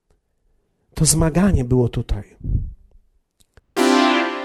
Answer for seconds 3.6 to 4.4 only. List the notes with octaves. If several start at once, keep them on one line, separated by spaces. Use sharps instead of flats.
C4 D4 E4 F4 G4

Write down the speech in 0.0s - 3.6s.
To zmaganie było tutaj.